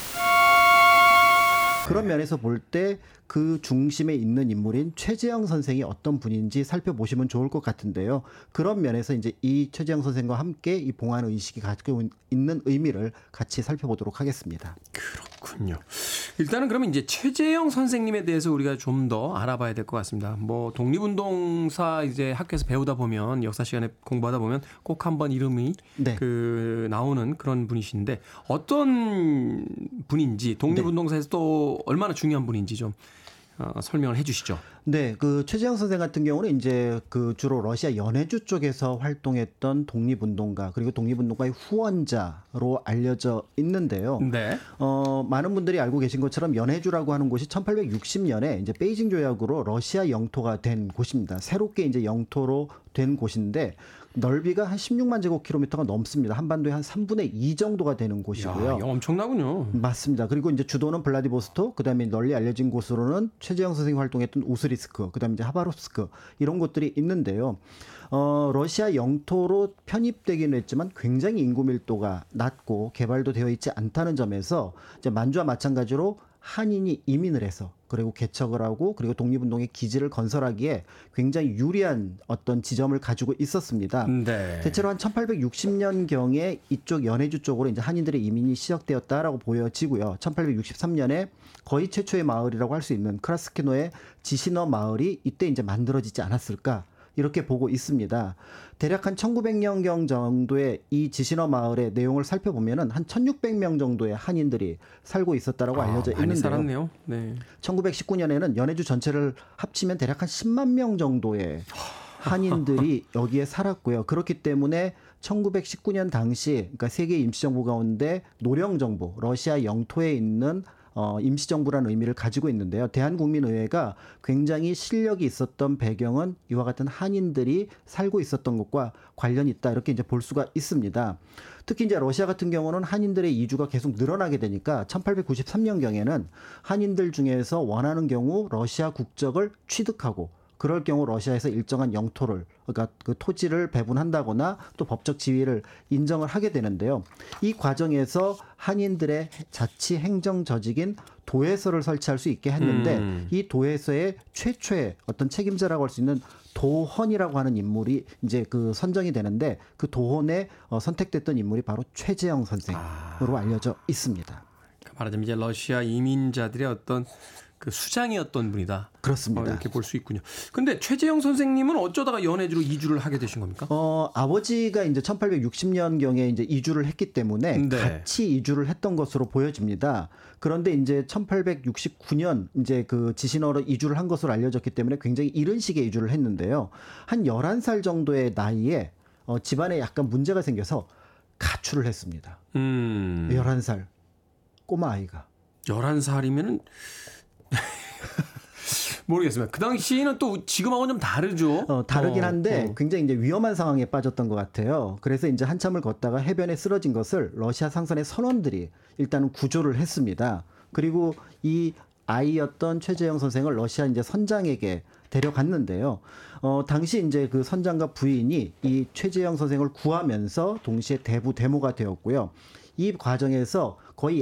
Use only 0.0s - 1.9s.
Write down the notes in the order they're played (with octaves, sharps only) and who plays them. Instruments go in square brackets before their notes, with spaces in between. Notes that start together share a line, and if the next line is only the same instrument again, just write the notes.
[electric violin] F5 C#6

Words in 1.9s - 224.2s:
그런 면에서 볼때그 중심에 있는 인물인 최재형 선생이 어떤 분인지 살펴보시면 좋을 것 같은데요. 그런 면에서 이제 이 최재형 선생과 함께 이 봉안 의식이 가지고 있는 의미를 같이 살펴보도록 하겠습니다. 그렇군요. 일단은 그러면 이제 최재형 선생님에 대해서 우리가 좀더 알아봐야 될것 같습니다. 뭐 독립운동사 이제 학교에서 배우다 보면 역사 시간에 공부하다 보면 꼭 한번 이름이 네. 그 나오는 그런 분이신데 어떤 분인지 독립운동사에서 네. 또 얼마나 중요한 분인지 좀 어, 설명을 해 주시죠. 네, 그 최재형 선생 같은 경우는 이제 그 주로 러시아 연해주 쪽에서 활동했던 독립운동가 그리고 독립운동가의 후원자로 알려져 있는데요. 네. 어, 많은 분들이 알고 계신 것처럼 연해주라고 하는 곳이 1860년에 이제 베이징 조약으로 러시아 영토가 된 곳입니다. 새롭게 이제 영토로 된 곳인데 넓이가 한 16만 제곱킬로미터가 넘습니다. 한반도의 한 3분의 2 정도가 되는 곳이고요. 야, 엄청나군요. 맞습니다. 그리고 이제 주도는 블라디보스토, 그다음에 널리 알려진 곳으로는 최재형 선생이 활동했던 우스리스크, 그다음에 이제 하바롭스크 이런 곳들이 있는데요. 어, 러시아 영토로 편입되기는 했지만 굉장히 인구 밀도가 낮고 개발도 되어 있지 않다는 점에서 이제 만주와 마찬가지로 한인이 이민을 해서 그리고 개척을 하고 그리고 독립운동의 기지를 건설하기에 굉장히 유리한 어떤 지점을 가지고 있었습니다. 네. 대체로 한 1860년 경에 이쪽 연해주 쪽으로 이제 한인들의 이민이 시작되었다라고 보여지고요. 1863년에 거의 최초의 마을이라고 할수 있는 크라스케노의 지시너 마을이 이때 이제 만들어지지 않았을까 이렇게 보고 있습니다. 대략 한 1900년경 정도의 이 지신어 마을의 내용을 살펴보면은 한 1600명 정도의 한인들이 살고 있었다라고 아, 알려져 있는데요. 살았네요. 네. 1919년에는 연해주 전체를 합치면 대략 한 10만 명 정도의 한인들이 여기에 살았고요. 그렇기 때문에 1919년 당시 그러니까 세계 임시정부 가운데 노령 정부 러시아 영토에 있는 어, 임시정부라는 의미를 가지고 있는데요. 대한국민의회가 굉장히 실력이 있었던 배경은 이와 같은 한인들이 살고 있었던 것과 관련이 있다. 이렇게 이제 볼 수가 있습니다. 특히 이제 러시아 같은 경우는 한인들의 이주가 계속 늘어나게 되니까 1893년경에는 한인들 중에서 원하는 경우 러시아 국적을 취득하고 그럴 경우 러시아에서 일정한 영토를 그러니까 그 토지를 배분한다거나 또 법적 지위를 인정을 하게 되는데요. 이 과정에서 한인들의 자치 행정 조직인 도회서를 설치할 수 있게 했는데 음. 이 도회서의 최초의 어떤 책임자라고 할수 있는 도헌이라고 하는 인물이 이제 그 선정이 되는데 그 도헌에 어, 선택됐던 인물이 바로 최재형 선생으로 아. 알려져 있습니다. 말하자면 이제 러시아 이민자들의 어떤 그 수장이었던 분이다. 그렇습니다. 어, 이렇게 볼수 있군요. 근데 최재형 선생님은 어쩌다가 연해주로 이주를 하게 되신 겁니까? 어, 아버지가 이제 1860년경에 이제 이주를 했기 때문에 네. 같이 이주를 했던 것으로 보여집니다. 그런데 이제 1869년 이제 그 지신어로 이주를 한 것으로 알려졌기 때문에 굉장히 이른 시기에 이주를 했는데요. 한 11살 정도의 나이에 어, 집안에 약간 문제가 생겨서 가출을 했습니다. 음. 11살 꼬마 아이가. 11살이면은 모르겠습니다. 그 당시에는 또 지금하고는 좀 다르죠. 어, 다르긴 어, 한데 어. 굉장히 이제 위험한 상황에 빠졌던 것 같아요. 그래서 이제 한참을 걷다가 해변에 쓰러진 것을 러시아 상선의 선원들이 일단은 구조를 했습니다. 그리고 이 아이였던 최재형 선생을 러시아 이제 선장에게 데려갔는데요. 어, 당시 이제 그 선장과 부인이 이 최재형 선생을 구하면서 동시에 대부 데모가 되었고요. 이 과정에서 거의